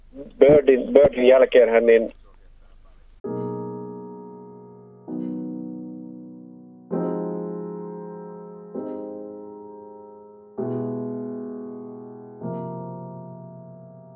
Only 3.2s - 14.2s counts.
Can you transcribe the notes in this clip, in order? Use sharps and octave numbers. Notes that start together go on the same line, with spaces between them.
B2 F#3 A#3 D#4 G#4
D#3 F#3 B3
F3 G#3 C4 D#4 F#4
G#3 C4 D#4 G4 C5
B2 G#3 B3 E4 G4
C3 F3 A#3